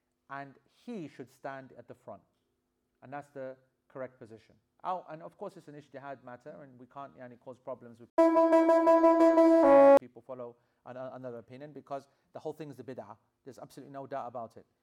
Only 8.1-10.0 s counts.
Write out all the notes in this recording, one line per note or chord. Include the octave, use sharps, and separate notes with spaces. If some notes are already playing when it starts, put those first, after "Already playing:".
E4
E4
E4
E4
E4
E4
E4
E4
C#4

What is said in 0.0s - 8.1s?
and he should stand at the front. And that's the correct position. Oh, and of course, it's an ijtihad matter, and we can't yani, cause problems with